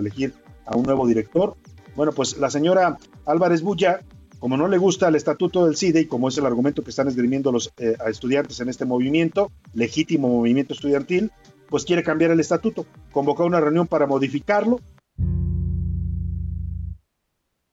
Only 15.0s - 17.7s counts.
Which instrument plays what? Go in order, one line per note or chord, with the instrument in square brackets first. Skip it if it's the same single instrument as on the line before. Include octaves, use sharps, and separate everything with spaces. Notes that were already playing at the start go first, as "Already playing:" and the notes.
[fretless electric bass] B1 F2 C#3 F3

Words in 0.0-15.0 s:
elegir a un nuevo director. Bueno, pues la señora Álvarez Bulla como no le gusta el estatuto del CIDE y como es el argumento que están esgrimiendo los eh, estudiantes en este movimiento, legítimo movimiento estudiantil, pues quiere cambiar el estatuto, convocó una reunión para modificarlo,